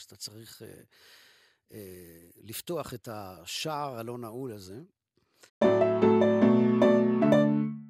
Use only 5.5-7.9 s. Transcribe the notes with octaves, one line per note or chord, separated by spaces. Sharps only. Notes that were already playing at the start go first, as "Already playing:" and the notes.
A2 F#3 A3 D5
E5
A2 F#3 A3 A4
D5
B2 F#3 A3
B2 F#3 A3 D5
D3 A3 E5
D5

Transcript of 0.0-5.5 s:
שאתה צריך לפתוח את השער הלא נעול הזה.